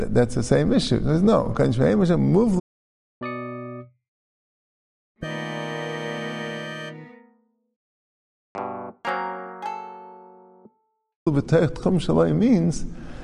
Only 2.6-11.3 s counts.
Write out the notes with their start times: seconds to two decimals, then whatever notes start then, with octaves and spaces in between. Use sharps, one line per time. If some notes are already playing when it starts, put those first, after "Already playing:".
3.21 B2 D5 D#6 C#7
5.22 A#2 D#3 A3 B3 A#4 D5 D#5 G6
8.55 G2 B2
9.05 F#3 A#3 C4 C#4 A#4
9.62 G#4 A4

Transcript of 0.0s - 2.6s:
That, that's the same issue. No.